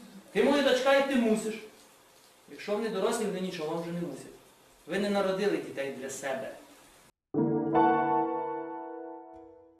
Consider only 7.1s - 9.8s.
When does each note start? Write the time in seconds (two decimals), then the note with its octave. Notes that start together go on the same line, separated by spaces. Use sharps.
7.34 D3 E3 A#3
7.73 E4 A#4 B4 F#5 A5 C#6